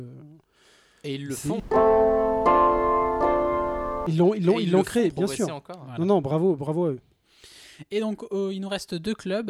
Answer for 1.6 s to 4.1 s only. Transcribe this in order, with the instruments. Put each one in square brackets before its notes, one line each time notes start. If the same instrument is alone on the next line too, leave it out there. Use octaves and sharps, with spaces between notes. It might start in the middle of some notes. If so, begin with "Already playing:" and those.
[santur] A3 C4 A4
D4 F4 C5
D4 F4 C5